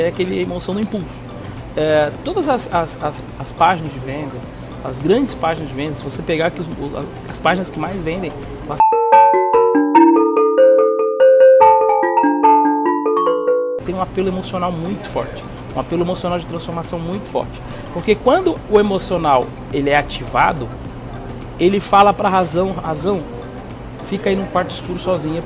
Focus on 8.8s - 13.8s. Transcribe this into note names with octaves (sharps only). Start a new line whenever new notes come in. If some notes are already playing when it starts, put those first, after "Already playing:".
Already playing: A5
A#4
C#5 A5
F#4
A#4 B5
D4
E4 A#5
A4
A4
C5
A4
A4
C5
C5
A4 A5
A4
G#5
F4
A#5
D4
A4 A5
D4
F4 B5
A4
C#6
B4 C6
B4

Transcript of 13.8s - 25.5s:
têm um apelo emocional muito forte, um apelo emocional de transformação muito forte. Porque quando o emocional ele é ativado, ele fala para a razão, razão, fica aí no quarto escuro sozinha